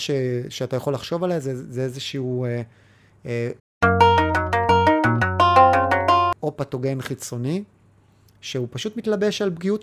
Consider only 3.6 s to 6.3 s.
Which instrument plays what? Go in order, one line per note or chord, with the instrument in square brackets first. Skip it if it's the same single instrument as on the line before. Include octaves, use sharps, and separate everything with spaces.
[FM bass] F#2 [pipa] A#3
[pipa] A#4
[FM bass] F2 [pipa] D#4
[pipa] F#3
[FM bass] F#2 [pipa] A#3
[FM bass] F#2 [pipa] A#4
[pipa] D#4
[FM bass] A#2 [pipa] F#3
[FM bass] F#2 [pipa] F#3
[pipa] F4
C4
C#3
F#3
F4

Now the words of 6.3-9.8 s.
או פתוגן חיצוני, שהוא פשוט מתלבש על פגיעות